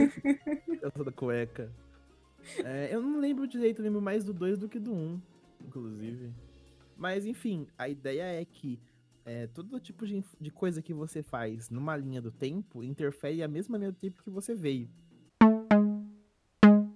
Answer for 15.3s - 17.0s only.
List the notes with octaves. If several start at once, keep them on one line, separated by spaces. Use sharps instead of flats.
A3
G#3
G#3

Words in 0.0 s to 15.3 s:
Essa da cueca. É, eu não lembro direito, eu lembro mais do 2 do que do 1, um, inclusive. Mas, enfim, a ideia é que é, todo tipo de, de coisa que você faz numa linha do tempo interfere a mesma linha do tempo que você veio.